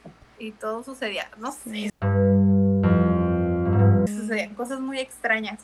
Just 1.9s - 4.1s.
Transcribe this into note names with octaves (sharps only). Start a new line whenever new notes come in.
G2
F2
G2
G#2
G2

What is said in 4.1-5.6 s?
sucedían cosas muy extrañas.